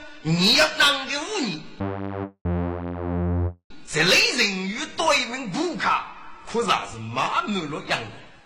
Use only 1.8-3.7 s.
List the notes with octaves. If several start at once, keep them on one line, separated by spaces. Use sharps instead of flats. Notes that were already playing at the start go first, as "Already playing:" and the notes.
Already playing: G2
F2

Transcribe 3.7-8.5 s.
这类人与多一名顾客，可是还是满满了样